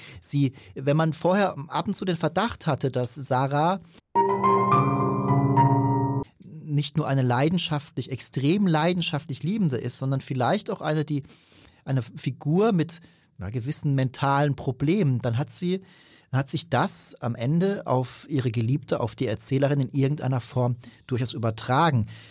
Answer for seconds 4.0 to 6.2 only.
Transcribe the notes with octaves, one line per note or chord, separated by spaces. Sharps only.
G3 A#5
B5
G3 C6
C6
C#3 D6
G3 C6
C#3 B5
C#3 A#5